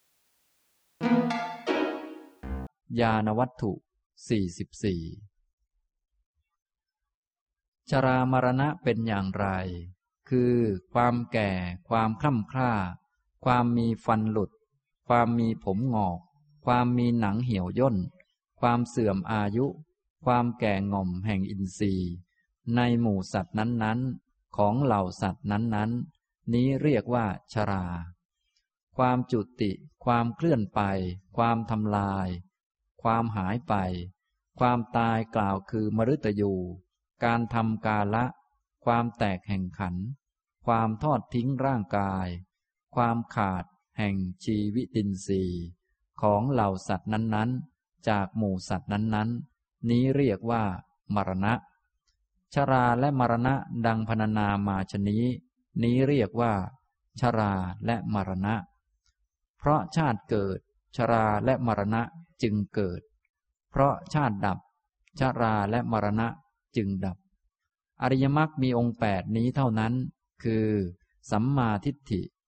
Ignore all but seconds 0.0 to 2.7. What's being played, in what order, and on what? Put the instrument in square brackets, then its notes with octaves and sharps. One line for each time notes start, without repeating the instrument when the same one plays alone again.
[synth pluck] E3 A#3 B3
F5 A5 D6 G#6 B6 C#7
C#4 D#4 E4 F#4 A#4 D#5
C2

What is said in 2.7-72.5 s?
ญาณวัตถุสี่สิบสี่ชรามรณะเป็นอย่างไรคือความแก่ความคล่ำคร่าความมีฟันหลุดความมีผมงอกความมีหนังเหี่ยวย่นความเสื่อมอายุความแก่ง่อมแห่งอินทรีย์ในหมู่สัตว์นั้นๆ ของเหล่าสัตว์นั้นๆ นี้เรียกว่าชราความจุติความเคลื่อนไปความทำลายความหายไปความตายกล่าวคือมฤตยูการทำกาละความแตกแห่งขันความทอดทิ้งร่างกายความขาดแห่งชีวิตินทรีย์ของเหล่าสัตว์นั้นๆ จากหมู่สัตว์นั้นๆ นี้เรียกว่ามรณะชราและมรณะดังพนานามาชนี้นี้เรียกว่าชราและมรณะเพราะชาติเกิดชราและมรณะจึงเกิดเพราะชาติดับชราและมรณะจึงดับอริยมรรคมีองค์แปดนี้เท่านั้นคือสัมมาทิฏฐิ